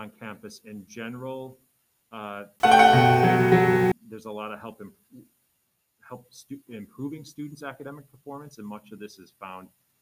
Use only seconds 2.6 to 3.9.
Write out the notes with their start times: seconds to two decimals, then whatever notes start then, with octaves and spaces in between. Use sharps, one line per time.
2.63 A3 F#5
2.71 G5
2.79 F#5
2.93 B2
3.23 F#3
3.52 F#3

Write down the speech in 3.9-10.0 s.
there's a lot of help in, help stu- improving students' academic performance, and much of this is found